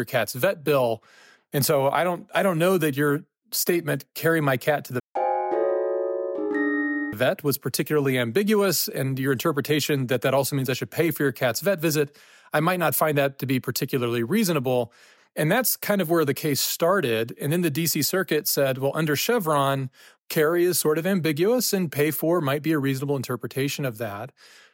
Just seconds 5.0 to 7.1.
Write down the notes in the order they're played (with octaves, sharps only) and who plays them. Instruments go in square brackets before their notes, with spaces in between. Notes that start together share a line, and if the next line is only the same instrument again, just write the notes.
[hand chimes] F#4 C5 D#5 F5 G5 G#5
F4 F#4 A4 C#5 D#5
D#4 G#4
D4 D#4 A#6